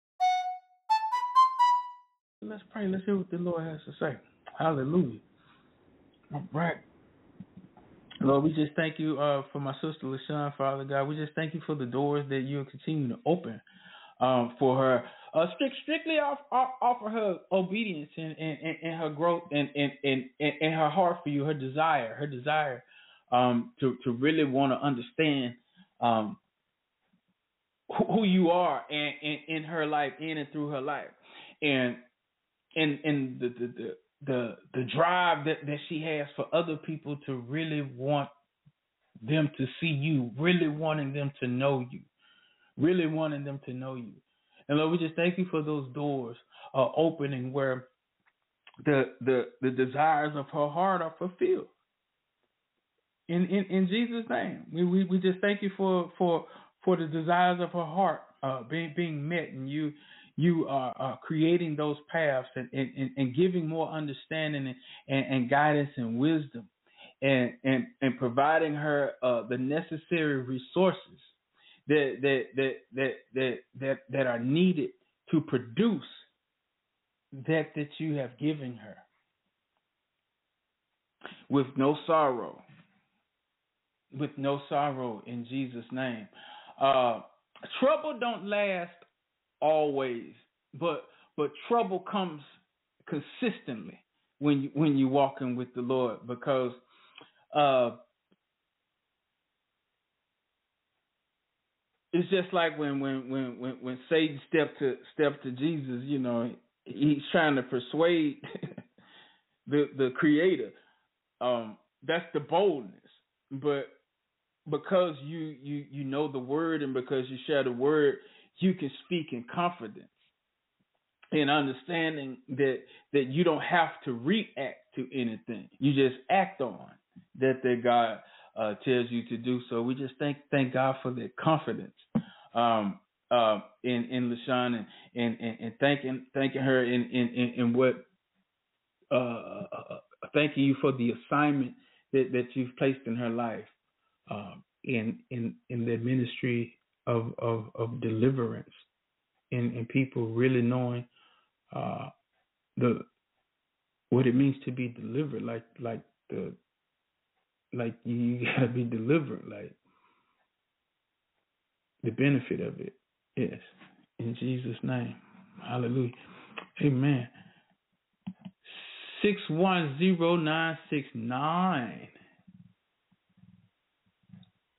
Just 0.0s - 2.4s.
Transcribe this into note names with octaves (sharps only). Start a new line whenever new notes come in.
F#5
A5
B5
C6
B5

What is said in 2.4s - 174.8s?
Let's pray. Let's hear what the Lord has to say. Hallelujah. All right. Lord, we just thank you uh, for my sister LaShawn, Father God. We just thank you for the doors that you'll continue to open um, for her. Uh, strict, strictly off, off, off of her obedience and, and, and, and her growth and, and, and, and her heart for you, her desire, her desire um, to, to really want to understand um, who, you are and in, in her life, in and through her life. And and and the the, the the the drive that, that she has for other people to really want them to see you, really wanting them to know you, really wanting them to know you. And Lord, we just thank you for those doors uh, opening where the the the desires of her heart are fulfilled. In in, in Jesus' name, we, we we just thank you for for for the desires of her heart uh, being being met, and you you are, creating those paths and, and, and giving more understanding and, and, and guidance and wisdom and, and, and providing her uh, the necessary resources that, that, that, that, that, that, that are needed to produce that that you have given her with no sorrow, with no sorrow in Jesus' name. Uh, trouble don't last always, but but trouble comes consistently when you when you walking with the Lord because uh, it's just like when when when when, when Satan stepped to stepped to Jesus, you know, he's trying to persuade the the Creator. Um, that's the boldness, but because you you you know the word and because you share the word, you can speak in confidence and understanding that that you don't have to react to anything. You just act on that that God uh, tells you to do. So we just thank thank God for that confidence um, uh, in in LaShawn and, and and, and thanking thanking her in in in, in what uh, uh, uh, thanking you for the assignment that, that you've placed in her life um, in in in the ministry of of, of deliverance and, and people really knowing uh, the what it means to be delivered, like like the like you gotta be delivered, like the benefit of it. Yes. In Jesus' name. Hallelujah. Amen. 610969.